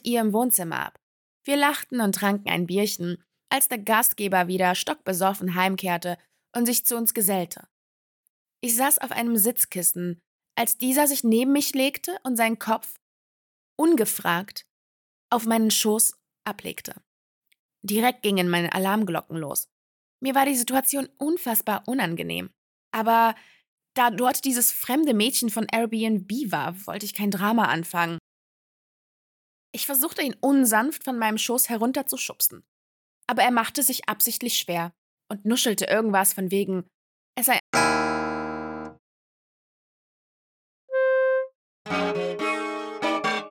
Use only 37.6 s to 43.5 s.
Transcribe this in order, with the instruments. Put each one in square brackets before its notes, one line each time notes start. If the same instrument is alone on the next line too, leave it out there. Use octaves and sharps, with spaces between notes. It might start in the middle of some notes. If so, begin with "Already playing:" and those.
[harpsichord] D#2 E4 G#5
[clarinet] C5
[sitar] F2 G#3
F3
A3 D#4 G#4
A3 D#4 D5
G#3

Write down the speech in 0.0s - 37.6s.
ihr im Wohnzimmer ab. Wir lachten und tranken ein Bierchen, als der Gastgeber wieder stockbesoffen heimkehrte und sich zu uns gesellte. Ich saß auf einem Sitzkissen, als dieser sich neben mich legte und seinen Kopf, ungefragt, auf meinen Schoß ablegte. Direkt gingen meine Alarmglocken los. Mir war die Situation unfassbar unangenehm. Aber da dort dieses fremde Mädchen von Airbnb war, wollte ich kein Drama anfangen. Ich versuchte ihn unsanft von meinem Schoß herunterzuschubsen. Aber er machte sich absichtlich schwer und nuschelte irgendwas von wegen, es sei